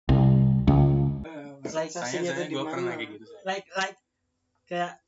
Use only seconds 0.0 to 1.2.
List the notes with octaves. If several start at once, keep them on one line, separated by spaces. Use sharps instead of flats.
C2
C#2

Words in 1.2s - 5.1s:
like saya saya gue pernah kayak gitu saya. like like kayak